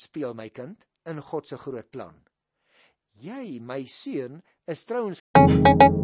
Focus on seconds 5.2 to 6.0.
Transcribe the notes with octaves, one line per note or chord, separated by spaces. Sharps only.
F#1 F2 D#3 G#3 C#4
C#4
C#4